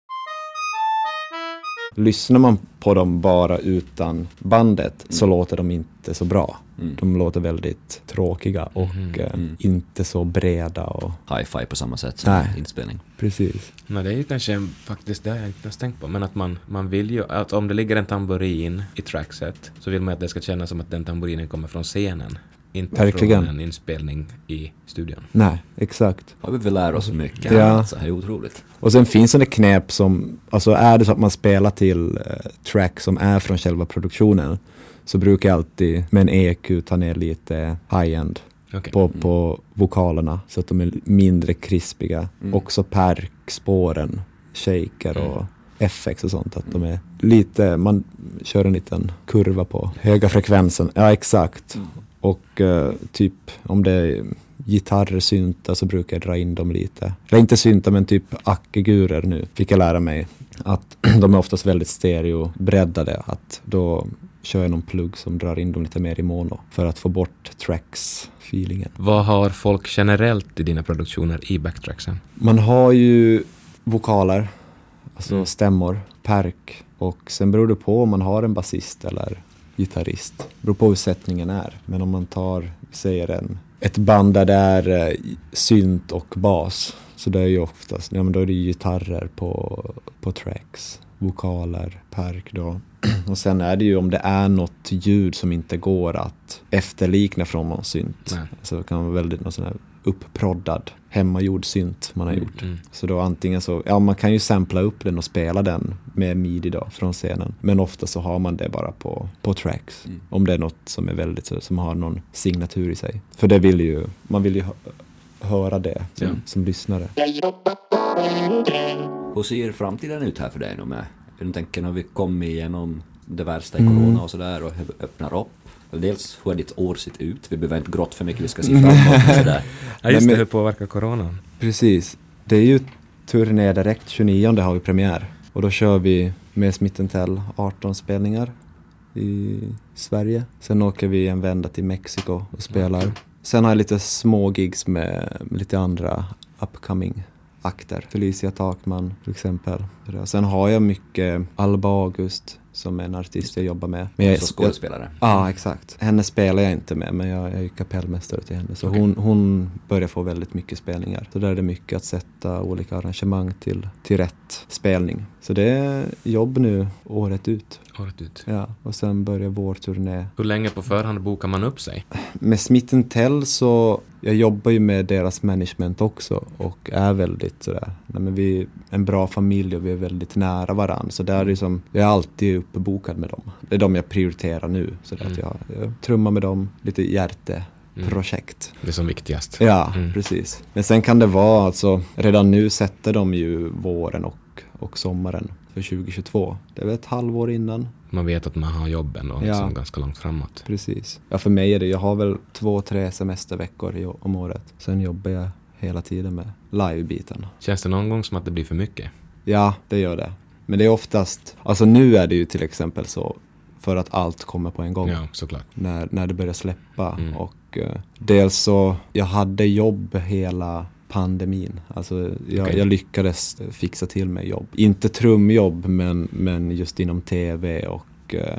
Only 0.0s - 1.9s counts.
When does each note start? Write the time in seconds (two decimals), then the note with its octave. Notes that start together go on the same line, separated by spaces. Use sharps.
0.09 C6
0.27 D#5
0.55 D#6
0.73 A5
1.05 D#5
1.32 E4
1.63 D#6
1.77 A#4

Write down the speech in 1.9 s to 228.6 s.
Lyssnar man på dem bara utan bandet så låter de inte så bra. Mm. De låter väldigt tråkiga och Mhm. eh, Mm. inte så breda och Hi-fi på samma sätt som Nej. inspelning. precis. Nej, det är ju kanske en- faktiskt det har jag inte ens tänkt på, men att man, man vill ju, att om det ligger en tamburin i trackset så vill man att det ska kännas som att den tamburinen kommer från scenen. Inte Verkligen. från en inspelning i studion. Nej, exakt. Har vi lärt oss mycket. Ja. Alltså, det är otroligt. Och sen finns det knep som, alltså är det så att man spelar till eh, track som är från själva produktionen så brukar jag alltid med en EQ ta ner lite high-end Okej. på, på vokalerna så att de är mindre krispiga. Mm. Också perkspåren, shaker och Mm. FX och sånt. Att de är lite, man kör en liten kurva på höga frekvensen. Ja, exakt. Mm. Och eh, typ om det är gitarrer, syntar så brukar jag dra in dem lite. Eller inte syntar men typ ackegurer nu fick jag lära mig. Att de är oftast väldigt stereobreddade. Att då kör jag någon plugg som drar in dem lite mer i mono. För att få bort tracks-feelingen. Vad har folk generellt i dina produktioner i backtracksen? Man har ju vokaler, alltså Mm. stämmor, perk. Och sen beror det på om man har en basist eller gitarrist. Beror på hur sättningen är. Men om man tar, säger en, ett band där det är eh, synt och bas. Så det är ju oftast, ja men då är det gitarrer på, på tracks. Vokaler, perk då. Och sen är det ju om det är något ljud som inte går att efterlikna från någon synt. Nej. Så det kan vara väldigt någon sån här uppproddad hemmagjord synt man har Mm. gjort. Mm. Så då antingen så, ja man kan ju sampla upp den och spela den med midi då från scenen. Men ofta så har man det bara på, på tracks. Mm. Om det är något som är väldigt som har någon signatur i sig. För det vill ju, man vill ju hö- höra det som, Ja. som lyssnare. Hur ser framtiden ut här för dig nu med? Jag tänker när vi kommer igenom det värsta i Mm. corona och sådär och öppnar upp. Dels hur har ditt år sett ut? Vi behöver inte gråta för mycket, vi ska se framåt och sådär. Ja, just det, hur påverkar coronan? Precis. Det är ju turné direkt, 29 har vi premiär. Och då kör vi med Smith Tell 18 spelningar i Sverige. Sen åker vi en vända till Mexiko och spelar. Sen har jag lite små gigs med, med lite andra upcoming akter. Felicia Takman till exempel. Sen har jag mycket Alba August som en artist jag jobbar med. Men jag, Som skådespelare. Ja, exakt. Henne spelar jag inte med, men jag, jag är kapellmästare till henne. Så Okej. hon, hon börjar få väldigt mycket spelningar. Så där är det mycket att sätta olika arrangemang till, till rätt spelning. Så det är jobb nu året ut. Året ut. Ja, och sen börjar vår turné. Hur länge på förhand bokar man upp sig? Med Smith Tell så, jag jobbar ju med deras management också och är väldigt sådär, nej men vi är en bra familj och vi är väldigt nära varandra. Så där är det som, jag är alltid uppbokad med dem. Det är de jag prioriterar nu. Så där att Mm. jag, jag trummar med dem, lite hjärteprojekt. Det är som viktigast. Ja, Mm. precis. Men sen kan det vara alltså, redan nu sätter de ju våren och, och sommaren för 2022. Det är väl ett halvår innan. Man vet att man har jobben Ja. liksom ganska långt framåt. Precis. Ja, för mig är det, jag har väl två, tre semesterveckor i, om året. Sen jobbar jag hela tiden med live-biten. Känns det någon gång som att det blir för mycket? Ja, det gör det. Men det är oftast, alltså nu är det ju till exempel så för att allt kommer på en gång. Ja, såklart. När, när det börjar släppa. Mm. Och eh, dels så, jag hade jobb hela pandemin. Alltså jag, Okej. jag lyckades fixa till mig jobb. Inte trumjobb men, men just inom tv och uh,